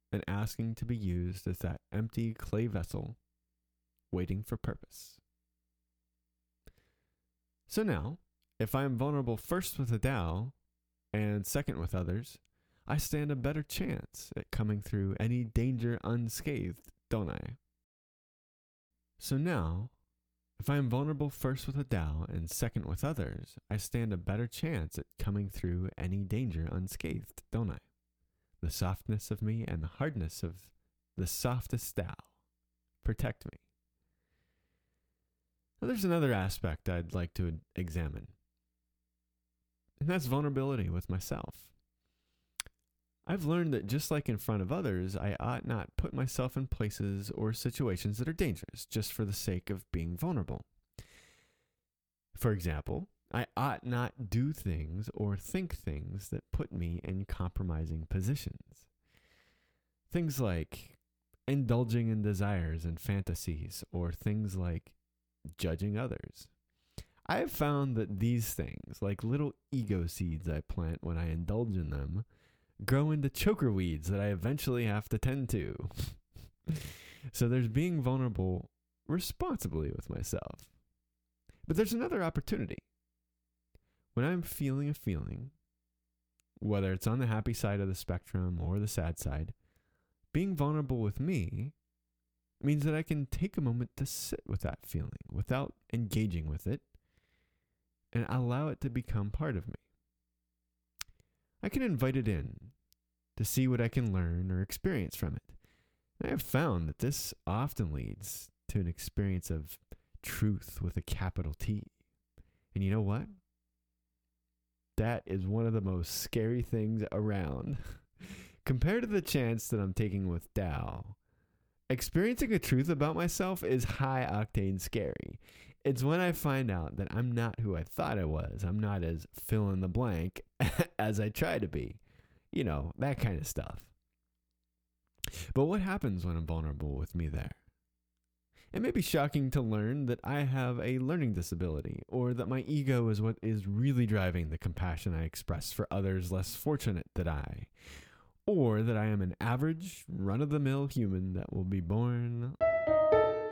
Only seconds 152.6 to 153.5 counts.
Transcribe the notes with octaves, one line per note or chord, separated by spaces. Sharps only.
E5
D#4
A4